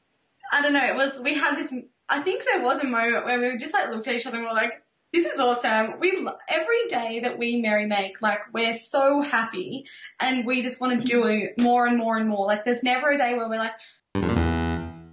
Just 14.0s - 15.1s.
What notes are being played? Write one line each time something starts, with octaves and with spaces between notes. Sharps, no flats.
G2
F2
A#2
E2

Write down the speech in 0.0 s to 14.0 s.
I don't know. It was we had this. I think there was a moment where we just like looked at each other and were like, "This is awesome." We every day that we merry make, like, we're so happy, and we just want to do more and more and more. Like, there's never a day where we're like,